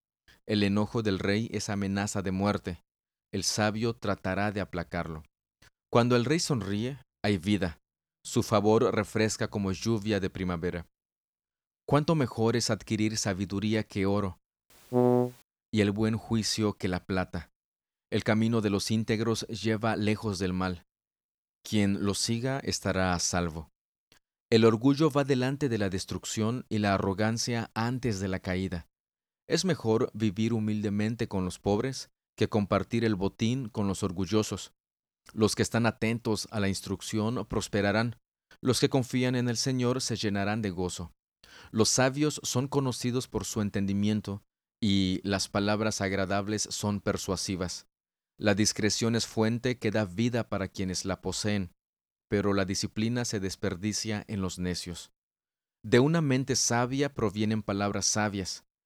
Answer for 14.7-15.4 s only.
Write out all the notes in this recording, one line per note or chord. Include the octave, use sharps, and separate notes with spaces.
B2